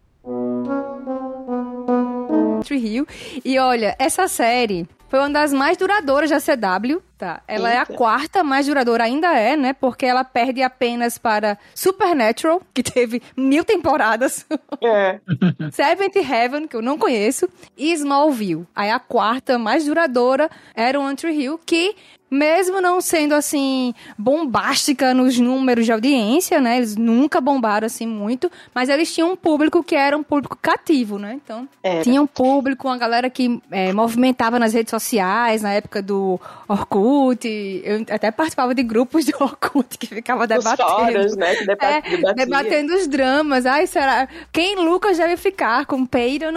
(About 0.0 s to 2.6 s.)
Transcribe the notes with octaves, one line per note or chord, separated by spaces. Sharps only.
B2 B3
C#4
C4
B3
B3
A2 A3 D#4